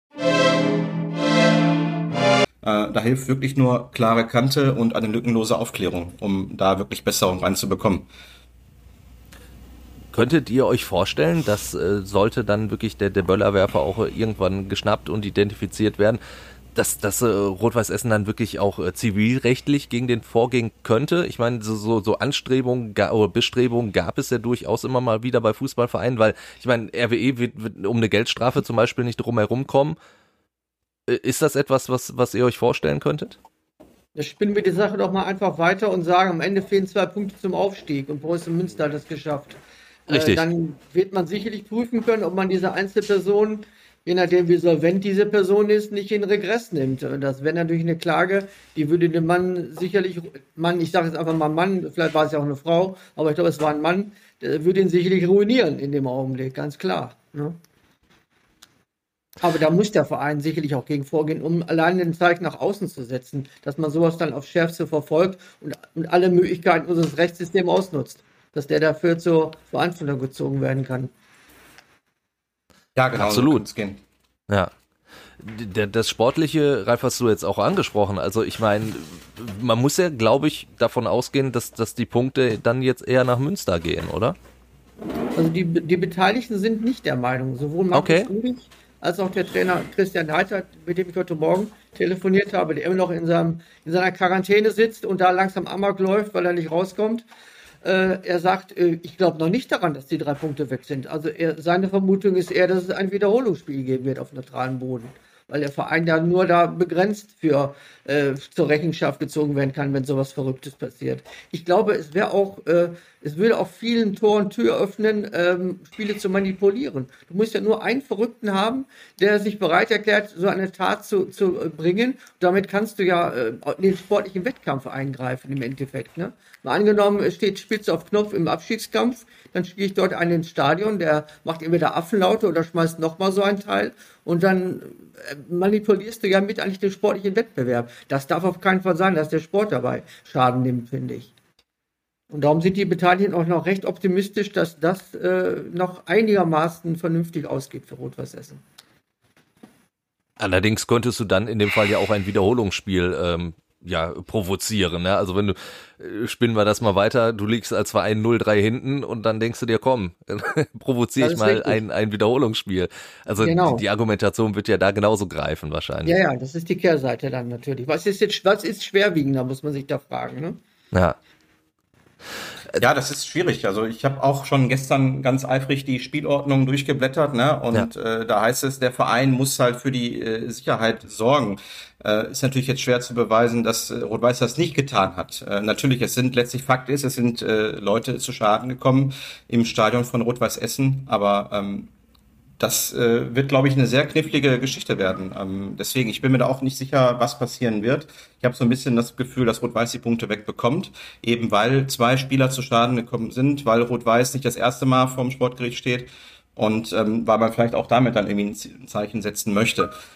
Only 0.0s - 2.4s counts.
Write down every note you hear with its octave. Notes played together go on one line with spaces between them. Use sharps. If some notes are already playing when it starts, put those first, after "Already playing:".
C3 E3 G#3 D4 C5 E5
E3 A3 D4 F4 C5 E5
C3 G#3 C4 G#4 B4 D5 F5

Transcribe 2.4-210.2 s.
Äh, da hilft wirklich nur klare Kante und eine lückenlose Aufklärung, um da wirklich Besserung reinzubekommen. Könntet ihr euch vorstellen, dass äh, sollte dann wirklich der, der Böllerwerfer auch irgendwann geschnappt und identifiziert werden, dass das äh, Rot-Weiß Essen dann wirklich auch äh, zivilrechtlich gegen den vorgehen könnte? Ich meine, so, so, so Anstrebungen oder Bestrebungen gab es ja durchaus immer mal wieder bei Fußballvereinen, weil ich meine, RWE wird, wird um eine Geldstrafe zum Beispiel nicht drumherum kommen. Äh, ist das etwas, was, was ihr euch vorstellen könntet? Da spinnen wir die Sache doch mal einfach weiter und sagen, am Ende fehlen zwei Punkte zum Aufstieg und Preußen Münster hat das geschafft. Richtig. Äh, dann wird man sicherlich prüfen können, ob man diese Einzelperson, je nachdem wie solvent diese Person ist, nicht in Regress nimmt. Das wäre natürlich eine Klage, die würde dem Mann sicherlich, Mann, ich sage jetzt einfach mal Mann, vielleicht war es ja auch eine Frau, aber ich glaube, es war ein Mann, der würde ihn sicherlich ruinieren in dem Augenblick, ganz klar. Ne? Aber da muss der Verein sicherlich auch gegen vorgehen, um allein den Zeichen nach außen zu setzen, dass man sowas dann aufs Schärfste verfolgt und, und alle Möglichkeiten unseres Rechtssystems ausnutzt dass der dafür zur Verantwortung gezogen werden kann. Ja, genau. Absolut. So ja. Das Sportliche, Ralf, hast du jetzt auch angesprochen. Also ich meine, man muss ja, glaube ich, davon ausgehen, dass, dass die Punkte dann jetzt eher nach Münster gehen, oder? Also die, die Beteiligten sind nicht der Meinung. Sowohl Markus okay. Ulrich als auch der Trainer Christian Heiter, mit dem ich heute Morgen telefoniert habe, der immer noch in, seinem, in seiner Quarantäne sitzt und da langsam Amok läuft, weil er nicht rauskommt. Äh, er sagt, äh, ich glaube noch nicht daran, dass die drei Punkte weg sind. Also er, seine Vermutung ist eher, dass es ein Wiederholungsspiel geben wird auf neutralem Boden weil der Verein ja nur da begrenzt für äh, zur Rechenschaft gezogen werden kann, wenn sowas Verrücktes passiert. Ich glaube, es wäre auch, äh, es würde auch vielen Toren Tür öffnen, ähm, Spiele zu manipulieren. Du musst ja nur einen Verrückten haben, der sich bereit erklärt, so eine Tat zu, zu äh, bringen. Damit kannst du ja äh, in den sportlichen Wettkampf eingreifen im Endeffekt. Ne? Mal angenommen, es steht spitz auf Knopf im Abschiedskampf, dann spiele ich dort einen ins Stadion, der macht entweder Affenlaute oder schmeißt nochmal so ein Teil und dann äh, manipulierst du ja mit eigentlich den sportlichen Wettbewerb. Das darf auf keinen Fall sein, dass der Sport dabei Schaden nimmt, finde ich. Und darum sind die Beteiligten auch noch recht optimistisch, dass das äh, noch einigermaßen vernünftig ausgeht für Rot-Weiß Essen. Allerdings könntest du dann in dem Fall ja auch ein Wiederholungsspiel ähm, ja, provozieren. Ne? Also wenn du, äh, spinnen wir das mal weiter, du liegst als Verein 0-3 hinten und dann denkst du dir, komm, provoziere ich mal ein, ein Wiederholungsspiel. Also genau. die, die, Argumentation wird ja da genauso greifen wahrscheinlich. Ja, ja, das ist die Kehrseite dann natürlich. Was ist jetzt, was ist schwerwiegender, muss man sich da fragen, ne? Ja. Ja, das ist schwierig. Also ich habe auch schon gestern ganz eifrig die Spielordnung durchgeblättert, ne? Und ja. äh, da heißt es, der Verein muss halt für die äh, Sicherheit sorgen. Äh, ist natürlich jetzt schwer zu beweisen, dass äh, Rot-Weiß das nicht getan hat. Äh, natürlich, es sind letztlich Fakt ist, es sind äh, Leute zu Schaden gekommen im Stadion von Rot-Weiß Essen, aber ähm, das äh, wird, glaube ich, eine sehr knifflige Geschichte werden. Ähm, deswegen, ich bin mir da auch nicht sicher, was passieren wird. Ich habe so ein bisschen das Gefühl, dass Rot-Weiß die Punkte wegbekommt, eben weil zwei Spieler zu Schaden gekommen sind, weil Rot-Weiß nicht das erste Mal vorm Sportgericht steht und ähm, weil man vielleicht auch damit dann irgendwie ein Zeichen setzen möchte,